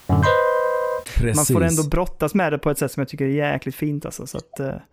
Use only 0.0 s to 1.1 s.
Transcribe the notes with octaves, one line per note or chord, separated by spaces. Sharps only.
F#2 A2 D3
B4 C5 D#5 B5 C6 G6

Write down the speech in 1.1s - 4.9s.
Precis. Man får ändå brottas med det på ett sätt som jag tycker är jäkligt fint alltså. Så att, eh,